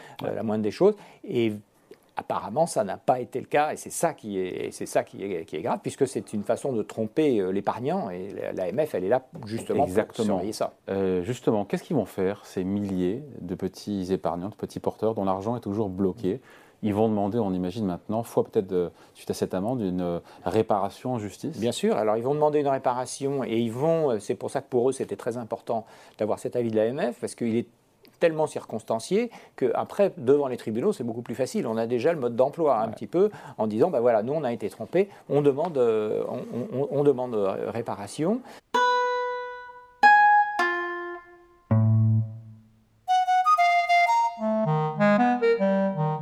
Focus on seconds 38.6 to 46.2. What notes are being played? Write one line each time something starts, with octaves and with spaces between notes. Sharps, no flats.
B4
G#5
F4
A2
F#5
F#5
D#6
F5
F5
A#5
A3
D#3
G#3
B3
A#4
G3
D#3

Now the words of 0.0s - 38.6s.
la moindre des choses. Et Apparemment, ça n'a pas été le cas, et c'est ça qui est, c'est ça qui est, qui est, grave, puisque c'est une façon de tromper euh, l'épargnant, et l'AMF, elle est là justement pour surveiller ça. Euh, justement, qu'est-ce qu'ils vont faire, ces milliers de petits épargnants, de petits porteurs, dont l'argent est toujours bloqué? Ils vont demander, on imagine maintenant, fois peut-être suite à cette amende, une euh, réparation en justice? Bien sûr, alors ils vont demander une réparation et ils vont, c'est pour ça que pour eux c'était très important d'avoir cet avis de l'AMF, parce qu'il est tellement circonstancié qu'après, devant les tribunaux, c'est beaucoup plus facile. On a déjà le mode d'emploi un petit peu en disant, ben voilà, nous on a été trompés, on demande, euh, on, demande réparation.